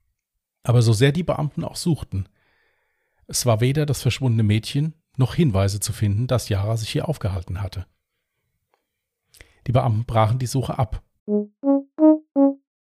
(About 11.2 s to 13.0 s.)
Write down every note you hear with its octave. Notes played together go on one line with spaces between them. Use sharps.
G#3
C#4
D#4
C#4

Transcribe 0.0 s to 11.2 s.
Aber so sehr die Beamten auch suchten, es war weder das verschwundene Mädchen noch Hinweise zu finden, dass Yara sich hier aufgehalten hatte. Die Beamten brachen die Suche ab